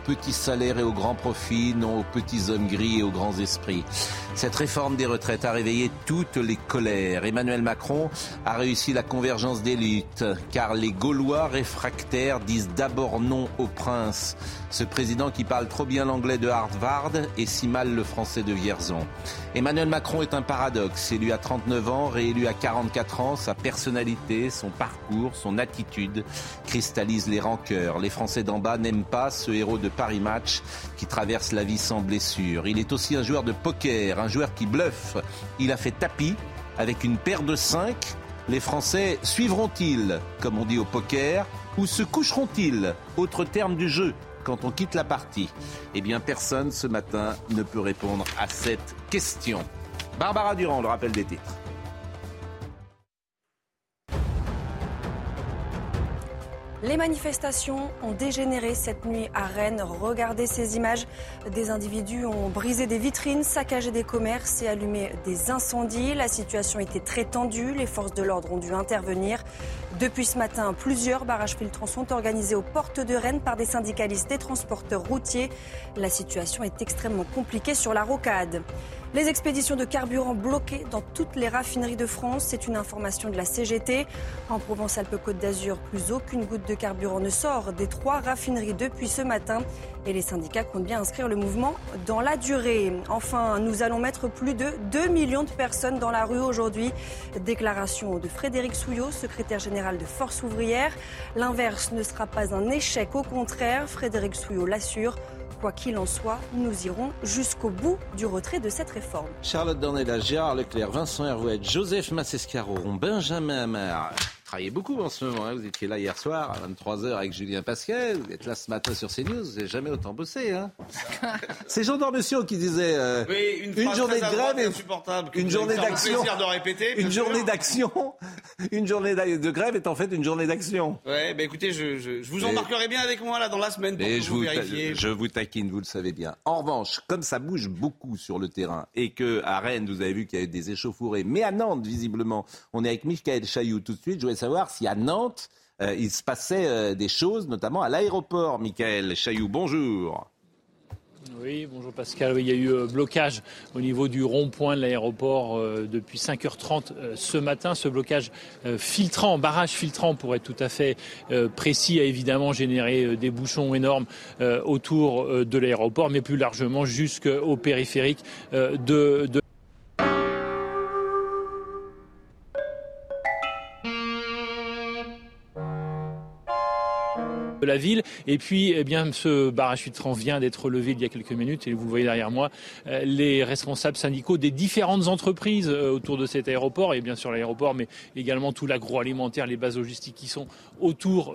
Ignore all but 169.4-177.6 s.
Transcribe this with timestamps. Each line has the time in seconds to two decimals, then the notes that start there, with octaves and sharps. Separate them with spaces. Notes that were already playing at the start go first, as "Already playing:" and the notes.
169.99 B1 C#4 G4
172.55 C#5 D5
173.10 C#5
173.25 E5 G5 G#5 A6 B6
173.43 E6 C7 D#7 E7 F#7
173.85 A#3
175.55 F#2 D#3
176.48 D5 F5 G#5 C6
177.15 D#3 E3 A#3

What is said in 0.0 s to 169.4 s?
petits salaires et aux grands profits, non aux petits hommes gris et aux grands esprits. Cette réforme des retraites a réveillé toutes les colères. Emmanuel Macron a réussi la convergence des luttes, car les Gaulois réfractaires disent d'abord non au prince. Ce président qui parle trop bien l'anglais de Harvard et si mal le français de Vierzon. Emmanuel Macron est un paradoxe. Élu à 39 ans, réélu à 44 ans, sa personnalité, son parcours, son attitude cristallisent les rancœurs. Les Français d'en bas n'aiment pas ce héros de Paris Match qui traverse la vie sans blessure. Il est aussi un joueur de poker, un joueur qui bluffe. Il a fait tapis avec une paire de 5. Les Français suivront-ils, comme on dit au poker, ou se coucheront-ils? Autre terme du jeu quand on quitte la partie Eh bien, personne ce matin ne peut répondre à cette question. Barbara Durand, le rappel des titres. Les manifestations ont dégénéré cette nuit à Rennes. Regardez ces images. Des individus ont brisé des vitrines, saccagé des commerces et allumé des incendies. La situation était très tendue. Les forces de l'ordre ont dû intervenir. Depuis ce matin, plusieurs barrages filtrants sont organisés aux portes de Rennes par des syndicalistes des transporteurs routiers. La situation est extrêmement compliquée sur la rocade. Les expéditions de carburant bloquées dans toutes les raffineries de France, c'est une information de la CGT. En Provence-Alpes-Côte d'Azur, plus aucune goutte de carburant ne sort des trois raffineries depuis ce matin. Et les syndicats comptent bien inscrire le mouvement dans la durée. Enfin, nous allons mettre plus de 2 millions de personnes dans la rue aujourd'hui. Déclaration de Frédéric Souillot, secrétaire général de Force ouvrière. L'inverse ne sera pas un échec, au contraire, Frédéric Souillot l'assure. Quoi qu'il en soit, nous irons jusqu'au bout du retrait de cette réforme. Charlotte Dornella, Gérard Leclerc, Vincent Herouet, Joseph Massescaron, Benjamin Amar. Vous travaillez beaucoup en ce moment. hein. Vous étiez là hier soir à 23h avec Julien Pascal. Vous êtes là ce matin sur CNews. Vous n'avez jamais autant bossé. Hein C'est Jean Dormession qui disait euh, Oui, une, journée de grève et insupportable. une journée d'action. une journée d'action. Une journée de grève est en fait une journée d'action. Ouais, bah écoutez, je, je, je vous embarquerai bien avec moi là dans la semaine pour Mais que je vous vous, vérifiez. je vous taquine, vous le savez bien. En revanche, comme ça bouge beaucoup sur le terrain et que à Rennes, vous avez vu qu'il y avait des échauffourées, mais à Nantes, visiblement, on est avec Michael Chailloux tout de suite. Je savoir si à Nantes, euh, il se passait euh, des choses, notamment à l'aéroport. Michael Chailloux, bonjour. Oui, bonjour Pascal. Il y a eu euh, blocage au niveau du rond-point de l'aéroport euh, depuis 5h30 euh, ce matin. Ce blocage filtrant, barrage filtrant pour être tout à fait précis, a évidemment généré des bouchons énormes autour de l'aéroport, mais plus largement jusqu'au périphérique de,